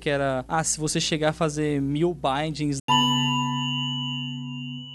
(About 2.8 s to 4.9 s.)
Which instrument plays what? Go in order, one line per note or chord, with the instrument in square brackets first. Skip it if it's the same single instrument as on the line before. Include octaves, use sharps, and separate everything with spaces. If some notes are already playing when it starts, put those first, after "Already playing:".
[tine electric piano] C#3 B3 [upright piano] A5 B5 [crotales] F7 F#7